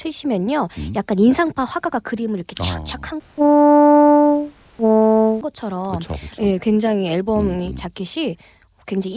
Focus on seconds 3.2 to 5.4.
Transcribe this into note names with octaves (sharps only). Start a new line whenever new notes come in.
D4
A3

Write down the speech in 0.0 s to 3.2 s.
치시면요, 음. 약간 인상파 화가가 그림을 이렇게 아. 착착 한